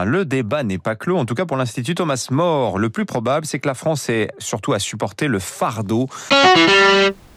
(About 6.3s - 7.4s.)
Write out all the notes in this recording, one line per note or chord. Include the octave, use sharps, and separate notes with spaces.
C#4
F#4
E3
G3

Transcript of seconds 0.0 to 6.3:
Le débat n'est pas clos. En tout cas, pour l'Institut Thomas More, le plus probable, c'est que la France ait surtout à supporter le fardeau